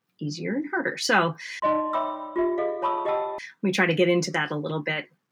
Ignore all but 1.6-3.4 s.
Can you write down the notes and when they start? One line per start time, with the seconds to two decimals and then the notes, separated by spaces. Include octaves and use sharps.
1.62 D#4 D5 D#5 C6
1.93 C#5 E5 G5 B5 D6 E6
2.36 F4 G4 E5
2.58 G#4 D#5 F5
2.82 C#5 A5 B5 C#6 D#6 E6
3.05 G4 D#5 F#5 G5 A5 E6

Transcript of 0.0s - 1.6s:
easier and harder. So